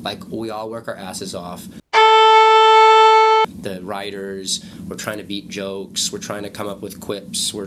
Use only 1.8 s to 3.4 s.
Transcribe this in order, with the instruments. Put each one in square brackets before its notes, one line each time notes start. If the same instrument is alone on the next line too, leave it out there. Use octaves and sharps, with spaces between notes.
[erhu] A4